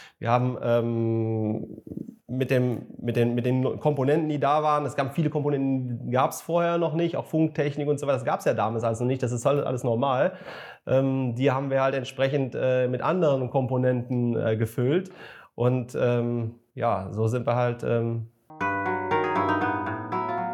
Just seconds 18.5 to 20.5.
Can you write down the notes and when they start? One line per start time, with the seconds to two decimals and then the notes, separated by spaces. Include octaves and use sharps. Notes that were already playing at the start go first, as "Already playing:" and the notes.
Already playing: D#3
18.61 G2 B4
18.86 F#3
19.11 D#3 A#4
19.24 G#4
19.35 G2 E4
19.49 D#4
19.61 A2 B3
19.86 A2
20.12 F#3 E4
20.29 F4
20.37 F#3